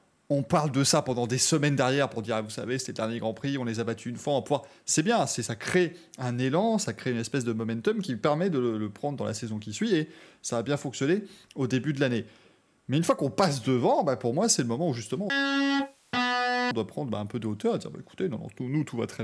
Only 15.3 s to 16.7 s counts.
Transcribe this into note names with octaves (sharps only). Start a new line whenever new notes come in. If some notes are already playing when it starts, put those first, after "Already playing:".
Already playing: C#4
B3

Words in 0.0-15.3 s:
On parle de ça pendant des semaines derrière pour dire, ah, vous savez, c'était le dernier Grand Prix, on les a battus une fois, en pouvoir. C'est bien, c'est ça crée un élan, ça crée une espèce de momentum qui permet de le, prendre dans la saison qui suit et ça a bien fonctionné au début de l'année. Mais une fois qu'on passe devant, bah, pour moi, c'est le moment où justement on